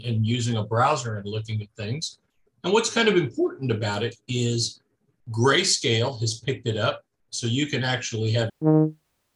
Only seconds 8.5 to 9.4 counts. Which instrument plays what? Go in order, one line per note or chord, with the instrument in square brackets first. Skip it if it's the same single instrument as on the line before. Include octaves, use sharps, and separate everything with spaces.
[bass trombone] D#3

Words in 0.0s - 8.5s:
and using a browser and looking at things, and what's kind of important about it is Grayscale has picked it up, so you can actually have